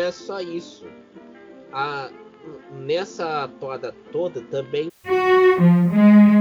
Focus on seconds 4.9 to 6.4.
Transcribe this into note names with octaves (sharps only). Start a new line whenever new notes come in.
F#4
F3
G#3